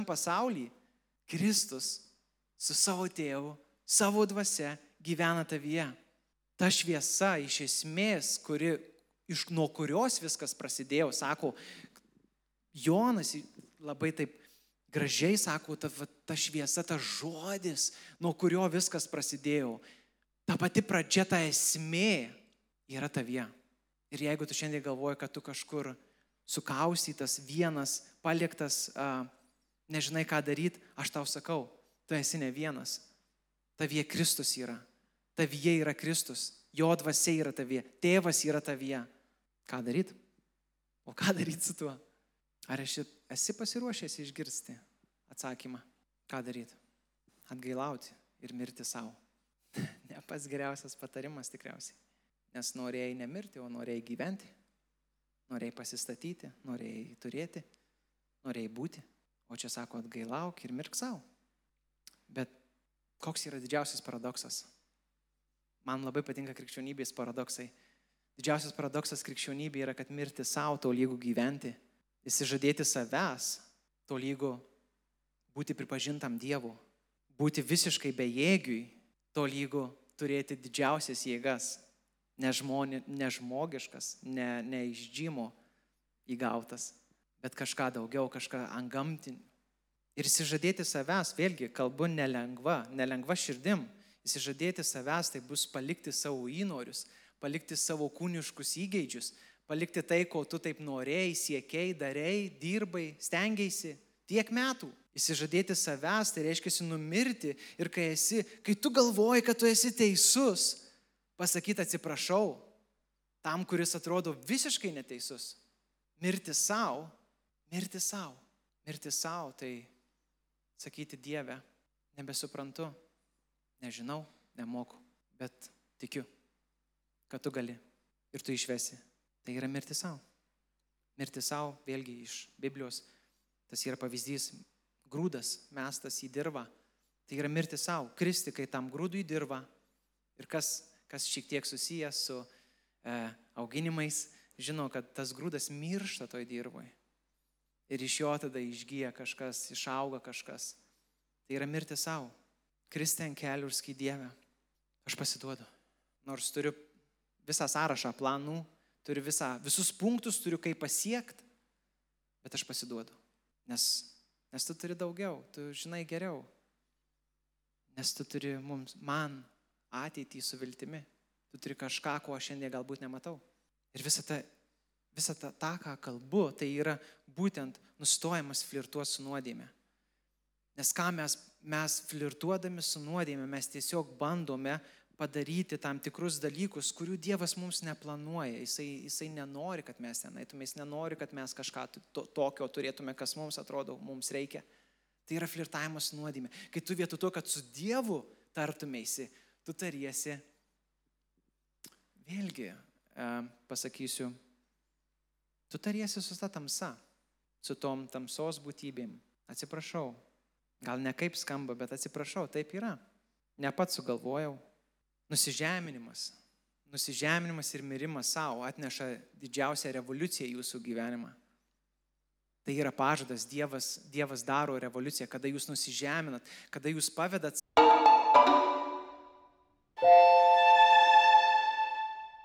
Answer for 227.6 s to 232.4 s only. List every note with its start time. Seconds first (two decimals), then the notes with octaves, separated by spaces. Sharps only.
227.77 D#4 A#4 A5
227.91 E4
228.06 A5
228.34 B3 D5 B5
228.47 D4 F#4
230.02 C5 F5 A5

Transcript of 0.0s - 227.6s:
pasaulyje. Kristus su savo tėvu, savo dvasia gyvena tavyje ta šviesa iš esmės, kuri, iš nuo kurios viskas prasidėjo, sako, Jonas labai taip gražiai sako, ta, ta šviesa, ta žodis, nuo kurio viskas prasidėjo. Ta pati pradžia, ta esmė yra tavyje. Ir jeigu tu šiandien galvoji, kad tu kažkur sukaustytas, vienas, paliktas, a, nežinai ką daryti, aš tau sakau, tu esi ne vienas. Tavyje Kristus yra tavyje yra Kristus, jo dvasia yra tavyje, tėvas yra tavyje. Ką daryti? O ką daryti su tuo? Ar esi, esi pasiruošęs išgirsti atsakymą? Ką daryti? Atgailauti ir mirti savo. ne pats geriausias patarimas tikriausiai. Nes norėjai nemirti, o norėjai gyventi. Norėjai pasistatyti, norėjai turėti, norėjai būti. O čia sako, atgailauk ir mirk savo. Bet koks yra didžiausias paradoksas? Man labai patinka krikščionybės paradoksai. Didžiausias paradoksas krikščionybė yra, kad mirti savo, to lygų gyventi, įsižadėti savęs, to lygų būti pripažintam Dievu, būti visiškai bejėgiui, to lygų turėti didžiausias jėgas, nežmoni, nežmogiškas, ne, ne iš džimo įgautas, bet kažką daugiau, kažką angamtinio. Ir įsižadėti savęs, vėlgi, kalbu nelengva, nelengva širdim, Įsižadėti savęs tai bus palikti savo įnorius, palikti savo kūniškus įgeidžius, palikti tai, ko tu taip norėjai, siekiai, darėjai, dirbai, stengiaisi tiek metų. Įsižadėti savęs tai reiškia numirti ir kai, esi, kai tu galvoji, kad tu esi teisus, pasakyti atsiprašau, tam, kuris atrodo visiškai neteisus. Mirti savo, mirti savo, mirti savo, tai sakyti Dievę, nebesuprantu, nežinau, nemoku, bet tikiu, kad tu gali ir tu išvesi. Tai yra mirti savo. Mirti savo, vėlgi iš Biblijos, tas yra pavyzdys, grūdas mestas į dirvą. Tai yra mirti savo, kristi, kai tam grūdui dirba. Ir kas, kas šiek tiek susijęs su e, auginimais, žino, kad tas grūdas miršta toj dirboje. Ir iš jo tada išgyja kažkas, išauga kažkas. Tai yra mirti savo. Kristi ant kelių ir skaidėvę. Aš pasiduodu. Nors turiu visą sąrašą planų, turiu visą, visus punktus, turiu kaip pasiekti, bet aš pasiduodu. Nes, nes tu turi daugiau, tu žinai geriau. Nes tu turi mums, man ateitį su viltimi. Tu turi kažką, ko aš šiandien galbūt nematau. Ir visą tą, visą tą, tą ką kalbu, tai yra būtent nustojimas flirtuoti su nuodėme. Nes ką mes, mes flirtuodami su nuodėme, mes tiesiog bandome padaryti tam tikrus dalykus, kurių Dievas mums neplanuoja. Jisai, jisai nenori, kad mes ten eitume, jis nenori, kad mes kažką to, tokio turėtume, kas mums atrodo, mums reikia. Tai yra flirtavimas su nuodėme. Kai tu vietoj to, kad su Dievu tartumėsi, tu tariesi, vėlgi, e, pasakysiu, tu tariesi su ta tamsa, su tom tamsos būtybėm. Atsiprašau, gal ne kaip skamba, bet atsiprašau, taip yra. Ne pats sugalvojau, Nusižeminimas. Nusižeminimas ir mirimas savo atneša didžiausią revoliuciją jūsų gyvenimą. Tai yra pažadas, Dievas, Dievas daro revoliuciją, kada jūs nusižeminat, kada jūs pavedat